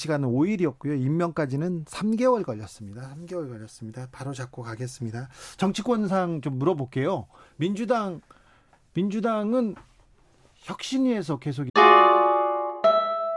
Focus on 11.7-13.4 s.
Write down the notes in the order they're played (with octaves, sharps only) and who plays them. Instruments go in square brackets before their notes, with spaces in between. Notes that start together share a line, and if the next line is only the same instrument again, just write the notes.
[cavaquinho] F4 F#4 G#4 D5
E5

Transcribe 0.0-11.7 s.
시간은 5일이었고요. 임명까지는 3개월 걸렸습니다. 3개월 걸렸습니다. 바로 잡고 가겠습니다. 정치권상 좀 물어볼게요. 민주당 민주당은 혁신위에서 계속